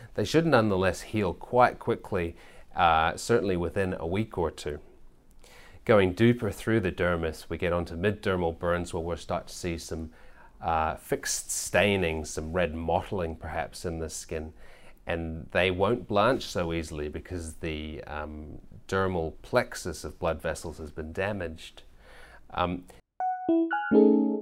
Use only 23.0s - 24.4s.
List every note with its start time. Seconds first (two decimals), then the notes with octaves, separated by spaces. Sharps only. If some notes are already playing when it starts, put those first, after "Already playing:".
23.20 F#5
23.49 E4
23.71 G#5 F6 F#6
23.91 A3 C#4 D#4 G#4 A4